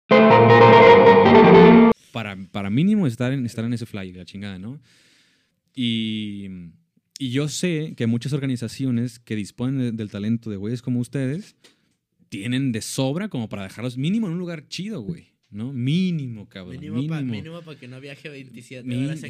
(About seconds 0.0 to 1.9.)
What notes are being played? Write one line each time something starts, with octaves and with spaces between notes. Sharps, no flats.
A3 C5
A#2 A#4
A#2 A#4
C5
A3 A#4
C5
G2 A#4
G2 A#4
A#3 G4
A4
F3 G4
A4
A#3